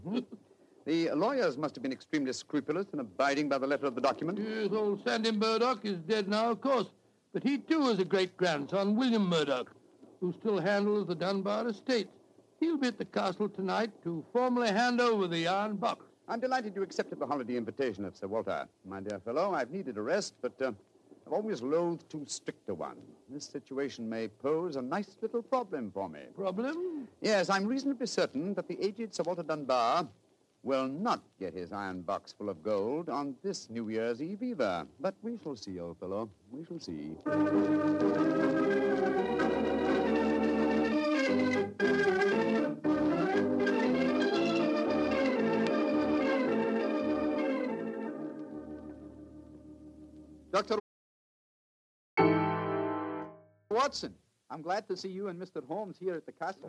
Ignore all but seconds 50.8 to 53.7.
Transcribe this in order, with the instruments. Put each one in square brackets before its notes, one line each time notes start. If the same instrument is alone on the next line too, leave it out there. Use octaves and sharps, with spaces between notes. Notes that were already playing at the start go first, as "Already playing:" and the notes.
[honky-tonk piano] G#2 E3 G4 A4 C#7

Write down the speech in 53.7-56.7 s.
Watson, I'm glad to see you and Mr. Holmes here at the castle.